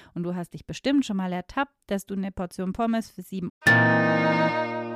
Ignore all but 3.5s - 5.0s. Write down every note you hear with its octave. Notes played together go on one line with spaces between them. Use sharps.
A#2 E3 A#3 C4 D#4 A6